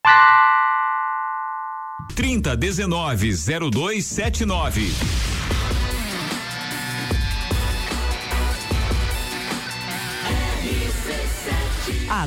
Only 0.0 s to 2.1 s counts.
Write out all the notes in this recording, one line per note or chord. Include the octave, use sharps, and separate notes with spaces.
A5 C6 D6 F#6 A#6 B6